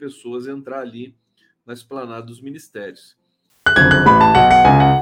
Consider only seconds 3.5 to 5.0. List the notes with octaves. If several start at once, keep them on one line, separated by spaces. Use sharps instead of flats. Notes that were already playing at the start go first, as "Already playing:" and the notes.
F#6
F#1 F2 D3 G#6
F#6
A1 A2 B5
A5
B1 B2 F#5
F#5
C#2 C#3 G#5
F#5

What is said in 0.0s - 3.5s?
pessoas entrar ali na esplanada dos ministérios.